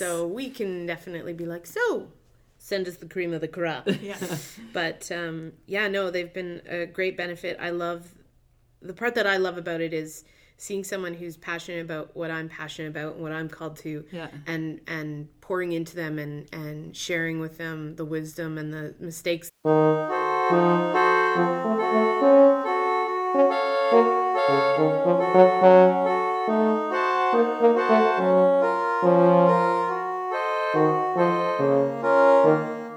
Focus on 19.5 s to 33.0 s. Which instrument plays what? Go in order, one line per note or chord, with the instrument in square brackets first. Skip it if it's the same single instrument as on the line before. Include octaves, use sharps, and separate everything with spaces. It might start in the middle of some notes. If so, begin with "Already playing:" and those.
[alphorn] D#3 [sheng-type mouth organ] D#4
[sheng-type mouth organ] F#4 A4 C5
[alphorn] F3 [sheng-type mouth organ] D#4
[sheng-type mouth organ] F#4 A4 C5
[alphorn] F3 [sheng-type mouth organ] C4
[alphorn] A3
[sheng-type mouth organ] F#4 A4
[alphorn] A3
[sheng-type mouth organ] C4 [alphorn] C#4
[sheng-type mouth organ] F#4 A4
F#4
[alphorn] C#4
[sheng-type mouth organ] A4 C#5 F5
[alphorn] A#3 [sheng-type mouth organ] F#4
[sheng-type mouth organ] A4 C#5 F5
[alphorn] C#3
[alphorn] D#3 [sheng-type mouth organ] C#4
[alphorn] F3
[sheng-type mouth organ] F#4 A4
[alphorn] F#3
[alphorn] F#3 [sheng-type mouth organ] C#4
[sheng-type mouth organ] F#4 A4
[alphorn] A3 [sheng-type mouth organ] D#4
[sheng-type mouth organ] F#4 C5 F#5 A5
[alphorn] A#3 [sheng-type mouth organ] D#4
[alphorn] A#3
[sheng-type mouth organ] F#4 C5 F#5 A5
[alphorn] A3
[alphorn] F#3 [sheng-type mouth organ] C#4
[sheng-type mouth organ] F4 A#4
[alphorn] F3 [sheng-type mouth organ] C#4
[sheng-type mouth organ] F4 A#4
F#4
A4 C5 D#5
[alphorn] D#3 [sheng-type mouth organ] F#4
[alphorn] F3 [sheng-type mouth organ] A4 C5 D#5
[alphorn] C#3 [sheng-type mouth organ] A#3
[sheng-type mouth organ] C#4 F4 A#4
[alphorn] D#3 [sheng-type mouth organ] A#3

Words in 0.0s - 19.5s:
so we can definitely be like, so send us the cream of the crop. Yeah. but um, yeah, no, they've been a great benefit. I love the part that I love about it is seeing someone who's passionate about what I'm passionate about and what I'm called to, Yeah. and and pouring into them and and sharing with them the wisdom and the mistakes